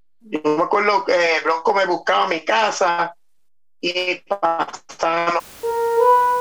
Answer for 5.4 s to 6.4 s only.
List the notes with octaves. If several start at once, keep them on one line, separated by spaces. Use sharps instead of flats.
A#4
B4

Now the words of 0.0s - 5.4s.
Yo me acuerdo que Bronco me buscaba a mi casa y pasábamos,